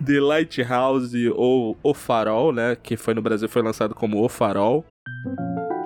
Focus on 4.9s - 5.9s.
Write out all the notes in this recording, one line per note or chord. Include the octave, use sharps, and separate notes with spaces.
B2 G6
G2 B3 C4
F#2 A#2 F3 C#4 F5
A4 F5
D#4 F4 F#4 F#5 G5 B5